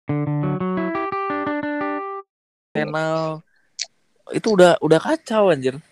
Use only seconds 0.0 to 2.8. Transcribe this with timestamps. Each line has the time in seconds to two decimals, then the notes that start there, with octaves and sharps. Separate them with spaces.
0.09 D3
0.27 D3
0.43 F#3
0.60 F#3
0.77 E4
0.95 G4
1.12 G4
1.30 D4
1.47 D4
1.63 D4
1.81 G4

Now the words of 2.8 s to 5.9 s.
Arsenal itu udah udah kacau anjir.